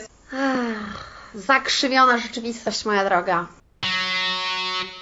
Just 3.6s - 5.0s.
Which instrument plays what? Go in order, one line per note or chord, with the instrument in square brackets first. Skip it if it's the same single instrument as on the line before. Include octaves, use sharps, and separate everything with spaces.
[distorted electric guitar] F#3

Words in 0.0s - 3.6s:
Ech, zakrzywiona rzeczywistość, moja droga.